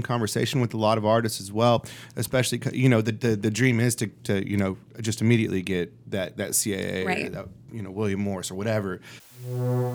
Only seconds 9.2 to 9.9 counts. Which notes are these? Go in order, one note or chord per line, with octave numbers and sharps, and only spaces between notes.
B2